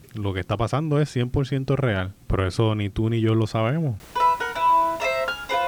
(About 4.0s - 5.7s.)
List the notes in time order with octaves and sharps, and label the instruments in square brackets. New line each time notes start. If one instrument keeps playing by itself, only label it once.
[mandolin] B4 E5
A#4 F#5
E4 B4
C5 D#5 E5 A#5
G#5 F6
F4 G4 B4 C5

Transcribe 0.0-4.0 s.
lo que está pasando es 100% real, pero eso ni tú ni yo lo sabemos,